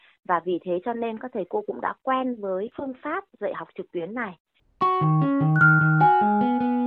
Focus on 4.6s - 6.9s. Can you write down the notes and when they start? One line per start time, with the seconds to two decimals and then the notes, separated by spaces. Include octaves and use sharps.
4.81 F#4 C#6
5.01 D#3
5.22 C#4
5.41 D#3
5.56 F#6
5.61 D#3 F6
5.81 D#3
6.00 F#4 G#5
6.21 G#3
6.41 B3
6.60 B3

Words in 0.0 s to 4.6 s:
và vì thế cho nên các thầy cô cũng đã quen với phương pháp dạy học trực tuyến này.